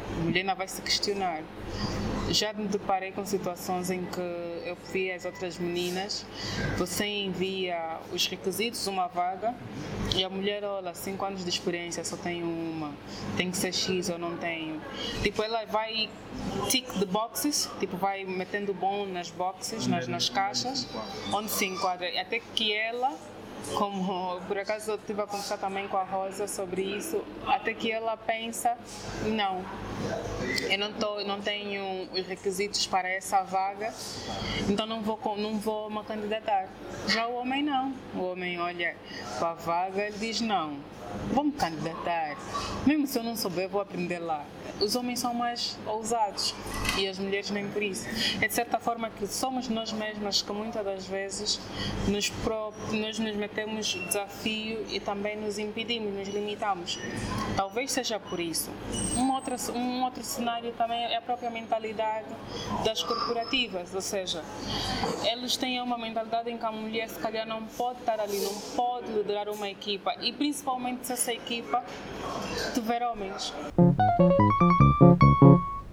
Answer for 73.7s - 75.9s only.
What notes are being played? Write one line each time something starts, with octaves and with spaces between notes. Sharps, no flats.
C#3 F3
G#2 F#5
F5
F3 C#5
C#5
G#2 B5
C#6
F3 D6
C#6
C#2 D6
C#3 F3
C#2 C#6
C#3 F3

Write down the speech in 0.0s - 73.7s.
a mulher não vai se questionar. Já me deparei com situações em que eu vi as outras meninas, você envia os requisitos, uma vaga, e a mulher, olha, 5 anos de experiência, só tenho uma, tem que ser X, eu não tenho. Tipo, ela vai tick the boxes, tipo, vai metendo bom nas boxes, nas, nas caixas, onde se enquadra, até que ela como por acaso eu estive a conversar também com a Rosa sobre isso, até que ela pensa, não, eu não, tô, não tenho os requisitos para essa vaga, então não vou, não vou me candidatar. Já o homem não, o homem olha para a vaga e diz não, vou me candidatar, mesmo se eu não souber, vou aprender lá os homens são mais ousados e as mulheres nem por isso. É de certa forma que somos nós mesmas que muitas das vezes nos, nós nos metemos desafio e também nos impedimos, nos limitamos. Talvez seja por isso. Um outro, um outro cenário também é a própria mentalidade das corporativas, ou seja, eles têm uma mentalidade em que a mulher se calhar não pode estar ali, não pode liderar uma equipa e principalmente se essa equipa tiver homens.